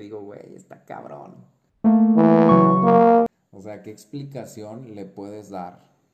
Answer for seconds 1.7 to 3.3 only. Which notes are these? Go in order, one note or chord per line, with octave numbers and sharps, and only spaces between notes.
A3 A#3
E3
C#3 F#3 C#6
A#3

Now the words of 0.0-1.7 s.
digo, güey, está cabrón,